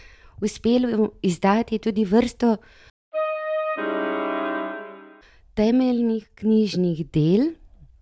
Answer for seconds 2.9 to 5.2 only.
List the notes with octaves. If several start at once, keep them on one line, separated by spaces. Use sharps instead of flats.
D#5
G3 G#3 C#4 D#4 E4